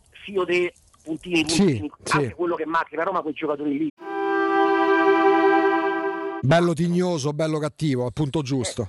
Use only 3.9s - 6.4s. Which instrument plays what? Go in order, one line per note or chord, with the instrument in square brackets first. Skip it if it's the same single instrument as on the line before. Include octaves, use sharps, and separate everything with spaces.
[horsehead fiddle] E4 G4